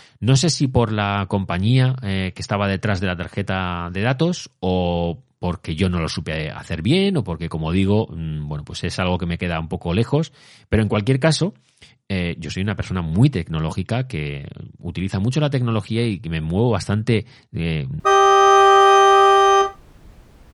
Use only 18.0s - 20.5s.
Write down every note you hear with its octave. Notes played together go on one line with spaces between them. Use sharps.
G4 D#5 D#6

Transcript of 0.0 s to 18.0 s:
No sé si por la compañía eh, que estaba detrás de la tarjeta de datos o porque yo no lo supe hacer bien o porque, como digo, mm, bueno, pues es algo que me queda un poco lejos. Pero en cualquier caso, eh, yo soy una persona muy tecnológica que utiliza mucho la tecnología y que me muevo bastante eh,